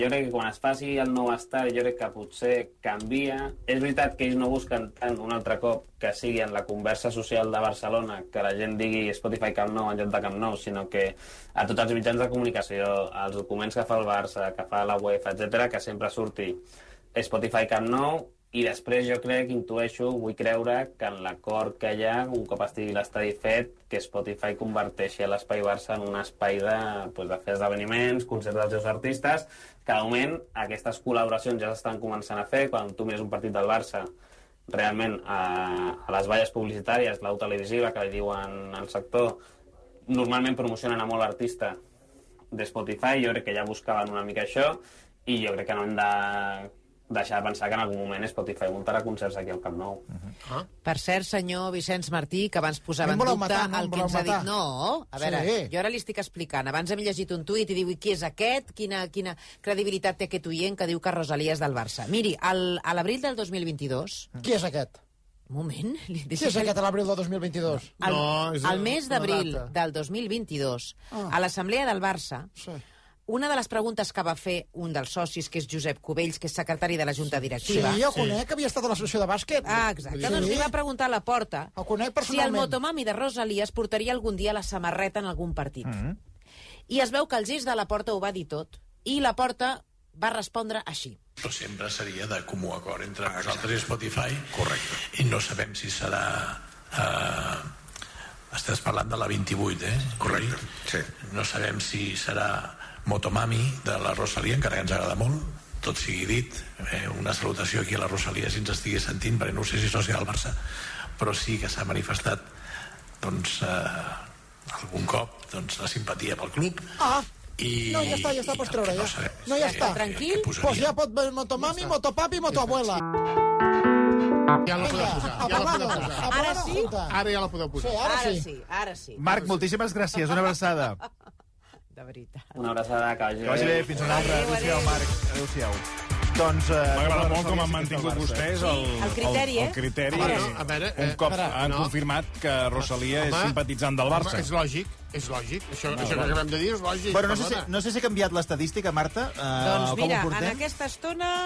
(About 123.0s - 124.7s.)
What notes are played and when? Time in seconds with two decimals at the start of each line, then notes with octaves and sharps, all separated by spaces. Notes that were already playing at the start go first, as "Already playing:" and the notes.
Already playing: E3
123.14 A4
123.37 A4
123.60 A3 F#4
123.84 A3 B3
124.07 A4
124.31 D4
124.48 D3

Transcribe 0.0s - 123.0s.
Jo crec que quan es faci el nou estadi, jo crec que potser canvia. És veritat que ells no busquen tant un altre cop que sigui en la conversa social de Barcelona que la gent digui Spotify Camp Nou en lloc de Camp Nou, sinó que a tots els mitjans de comunicació, als documents que fa el Barça, que fa la UEFA, etc, que sempre surti Spotify Camp Nou i després jo crec, intueixo, vull creure que en l'acord que hi ha, un cop estigui l'estadi fet, que Spotify converteixi l'Espai Barça en un espai de, pues, de fer esdeveniments, concerts dels seus artistes, que de moment aquestes col·laboracions ja s'estan començant a fer, quan tu mires un partit del Barça, realment a, a les valles publicitàries, l'au televisiva, que li diuen al sector, normalment promocionen a molt l'artista de Spotify, jo crec que ja buscaven una mica això, i jo crec que no hem de deixar de pensar que en algun moment Spotify muntarà concerts aquí al Camp Nou. Ah. Per cert, senyor Vicenç Martí, que abans posava No en dubte matar, no el que ens ha dit... No, a veure, Sí. jo ara li estic explicant. Abans hem llegit un tuit i diu, qui és aquest? Quina, quina credibilitat té aquest oient que diu que Rosalia és del Barça? Miri, al, a l'abril del 2022... Qui és aquest? Un moment. Li Qui és aquest a l'abril del 2022? El, No, és el mes d'abril del 2022, Ah. a l'Assemblea del Barça, Sí. Una de les preguntes que va fer un dels socis, que és Josep Cubells, que és secretari de la Junta Sí, Directiva... jo conec, que havia estat a l'associació de bàsquet. Ah, exacte. Doncs li va preguntar a la porta El conec si el motomami de Rosalia es portaria algun dia la samarreta en algun partit. Mm. I es veu que el gest de la porta ho va dir tot. I la porta va respondre així. Però sempre seria de comú acord entre nosaltres i Spotify. Correcte. I no sabem si serà... Eh, estàs parlant de la 28, eh? Correcte, sí. No sabem si serà Motomami de la Rosalia, encara que ens agrada molt, tot sigui dit, eh, una salutació aquí a la Rosalia si ens estigui sentint, perquè no sé si és sòcia del Barça, però sí que s'ha manifestat doncs, eh, algun cop doncs, la simpatia pel club Ah, i, no, ja està, ja està, pots treure, ja. No, ja està. Tranquil? Pues ja pot haver motomami, motopapi, motoabuela.